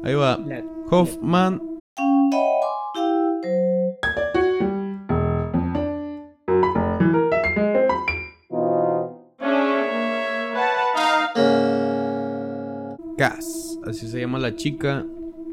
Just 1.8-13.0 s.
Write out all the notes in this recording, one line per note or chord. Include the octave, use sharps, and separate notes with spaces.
C#4 F5 G5
C#5 D#5 E5 F#5 G5 B5
G#5 C6 D6
E4 G4 F5 G5 E6
F#3 C5
G#6
D5
F#4
G3
E1
F2
D4
F#2
B5
F1
E3
A#4
E5
C7
G#3
C4
B5
D7
B2 E3 B3 C4 D#4 F4
C#4 D4 G#4 C#5 E5
A#3
B4 F#5 A5
D#4 F5
G#2 C#3 A#3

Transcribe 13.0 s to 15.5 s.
Cass. Así se llama la chica.